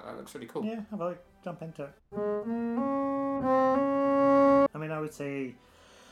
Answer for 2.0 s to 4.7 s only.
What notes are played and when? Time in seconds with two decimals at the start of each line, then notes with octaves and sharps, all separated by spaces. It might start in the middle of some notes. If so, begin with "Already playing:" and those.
2.14 G#3
2.46 A#3
2.78 C#4
3.43 C4
3.75 C#4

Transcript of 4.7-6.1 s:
I mean, I would say.